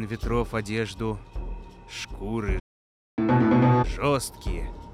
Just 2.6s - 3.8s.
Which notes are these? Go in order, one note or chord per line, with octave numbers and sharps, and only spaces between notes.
A2
B2
A2
B2
B2